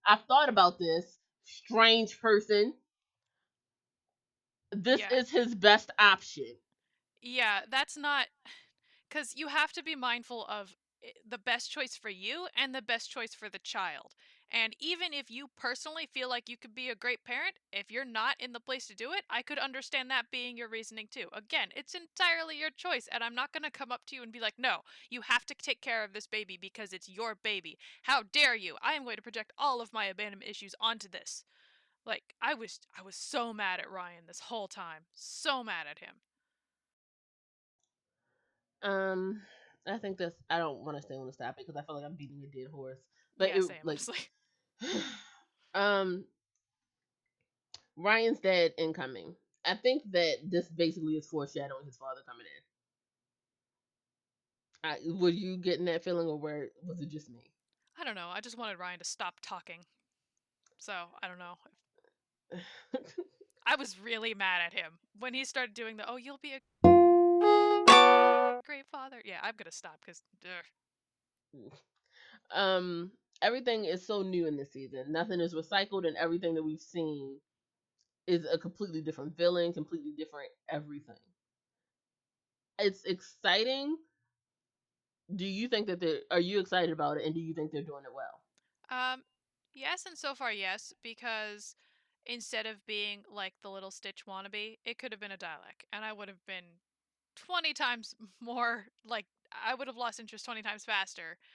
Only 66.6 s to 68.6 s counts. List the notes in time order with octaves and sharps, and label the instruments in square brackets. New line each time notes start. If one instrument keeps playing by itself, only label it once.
[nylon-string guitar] F4
[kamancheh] G#4
[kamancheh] B3 [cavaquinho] C#5 A5 D6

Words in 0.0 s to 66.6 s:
I've thought about this strange person. This Yeah. is his best option. Yeah, that's not because you have to be mindful of the best choice for you and the best choice for the child. And even if you personally feel like you could be a great parent, if you're not in the place to do it, I could understand that being your reasoning too. Again, it's entirely your choice, and I'm not going to come up to you and be like, no, you have to take care of this baby because it's your baby. How dare you? I am going to project all of my abandonment issues onto this. Like, I was I was so mad at Ryan this whole time. So mad at him. Um, I think that's. I don't want to stay on this topic because I feel like I'm beating a dead horse. But yeah, it, same, like, um, Ryan's dad incoming. I think that this basically is foreshadowing his father coming in. I, were you getting that feeling, or where was it just me? I don't know. I just wanted Ryan to stop talking. So I don't know. I was really mad at him when he started doing the "Oh, you'll be a